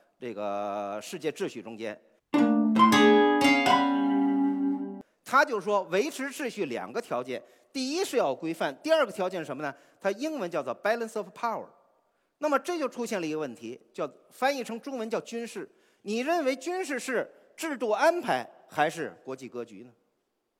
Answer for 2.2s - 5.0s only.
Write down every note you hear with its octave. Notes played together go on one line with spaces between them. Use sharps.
A3 A#3 D4
A2 C6
B3 D4 G#4
C#4 F5
G3 C#4 F#5 B5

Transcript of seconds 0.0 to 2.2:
这个世界秩序中间。